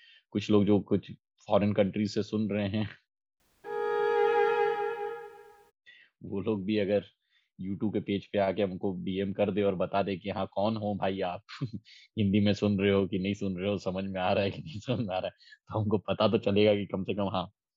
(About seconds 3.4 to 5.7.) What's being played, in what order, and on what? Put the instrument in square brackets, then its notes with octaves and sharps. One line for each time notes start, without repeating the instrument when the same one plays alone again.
[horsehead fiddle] G#4 A#4